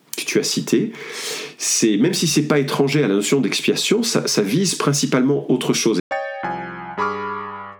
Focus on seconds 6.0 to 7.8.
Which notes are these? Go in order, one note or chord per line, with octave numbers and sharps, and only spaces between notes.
C#5 D#5 G5 A6 C#7
C2 F3 G#5
G2 G#4 B5 C#6 D6 F6